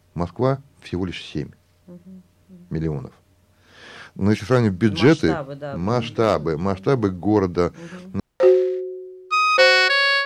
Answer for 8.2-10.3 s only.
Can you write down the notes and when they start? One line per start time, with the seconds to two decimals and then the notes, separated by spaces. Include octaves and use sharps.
8.40 F#4 C5
9.32 D#6
9.58 F#4 C5
9.89 C#5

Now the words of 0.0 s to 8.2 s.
Москва всего лишь 7 угу. миллионов. Но если сравнивать бюджеты, масштабы, да, масштабы, масштабы города, угу.